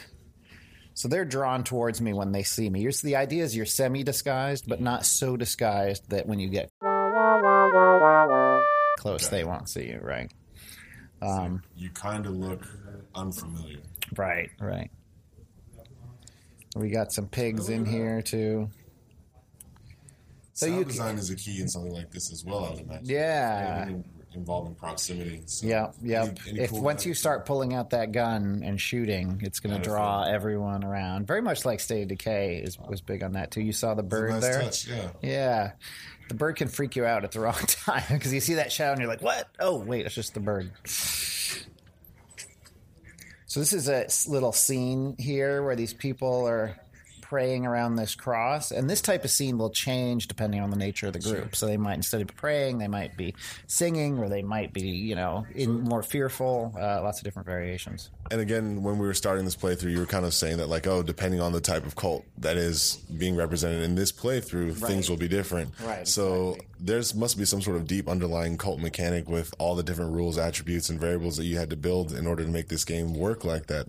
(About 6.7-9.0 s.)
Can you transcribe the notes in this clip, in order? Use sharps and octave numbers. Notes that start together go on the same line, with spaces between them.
G3 A4
A3 A#4
G3 C5
F#3 A#4
D#3
C3 D5